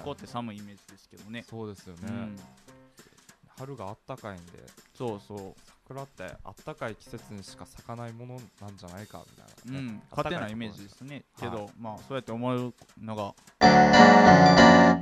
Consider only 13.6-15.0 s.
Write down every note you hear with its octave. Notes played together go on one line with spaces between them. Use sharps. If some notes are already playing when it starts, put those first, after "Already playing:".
D2 D3 F#3 D6
G#2 F#3 A#3 D4 B5
F#2 D3 F3
D6
F#2 F3 A#3 D4 B5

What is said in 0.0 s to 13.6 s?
北欧って寒いイメージですけどね。そうですよね、うん。春があったかいんで。そうそう。桜ってあったかい季節にしか咲かないものなんじゃないかみたいな、うん、勝手なイメージですね、けど、はいまあそうやって思うのが、